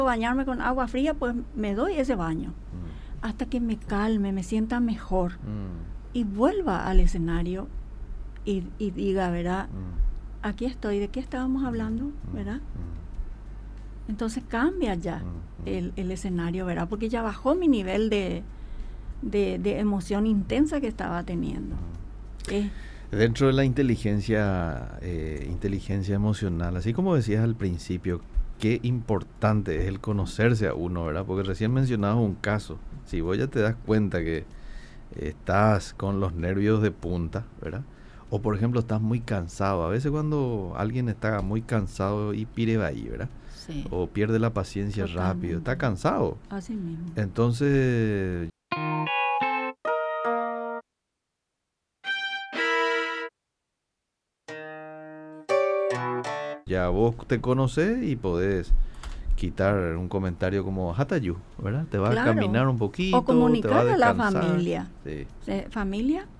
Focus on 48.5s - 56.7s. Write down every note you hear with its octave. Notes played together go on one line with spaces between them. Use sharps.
D#3 F4
A#5
B4 C#5 G#5
C4 A4 C5
A#4 D#5
A#3
G5
E4 A#4 B5
D#3
G4 C#5 D5
B2 E3
D3 A3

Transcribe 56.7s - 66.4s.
ya vos te conoces y podés quitar un comentario como Hatayu, ¿verdad? Te va a caminar un poquito. O comunicar a, la familia. Familia,